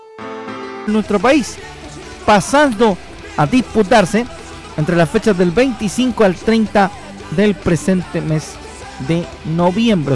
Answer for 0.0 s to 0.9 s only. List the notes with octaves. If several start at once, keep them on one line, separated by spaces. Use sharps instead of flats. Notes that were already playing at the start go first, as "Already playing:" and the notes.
Already playing: A4
A2 A3 C4
A2 A3 C4 G4
G4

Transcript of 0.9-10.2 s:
en nuestro país, pasando a disputarse entre las fechas del 25 al 30 del presente mes de noviembre.